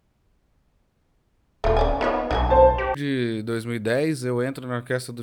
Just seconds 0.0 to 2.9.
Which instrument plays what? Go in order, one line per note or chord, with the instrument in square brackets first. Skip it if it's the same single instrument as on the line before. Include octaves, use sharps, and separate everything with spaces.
[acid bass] D#1 [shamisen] A3 F4
[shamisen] C#4 D5 G#5
[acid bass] B3 [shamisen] D#4 F4 C#5
[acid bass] B1 [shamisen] D4 F#4 G#5
[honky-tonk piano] C5 A5
[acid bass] G4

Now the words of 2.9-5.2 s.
de 2010, eu entro na Orquestra do